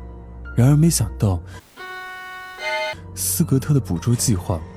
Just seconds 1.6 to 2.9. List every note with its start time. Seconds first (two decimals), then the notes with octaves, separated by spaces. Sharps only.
1.77 F#4
2.59 D#5 G5 A5 F#6 C7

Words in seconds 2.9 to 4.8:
斯格特的捕捉计划